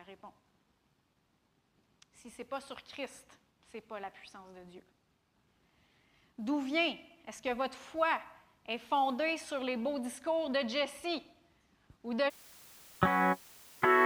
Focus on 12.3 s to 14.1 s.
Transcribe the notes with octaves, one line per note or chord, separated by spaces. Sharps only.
F#3 C#4 F#4 B4
B3 E4 F#4 A4 C#5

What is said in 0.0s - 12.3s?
répond. Si ce n'est pas sur Christ, ce n'est pas la puissance de Dieu. D'où vient? Est-ce que votre foi est fondée sur les beaux discours de Jesse ou de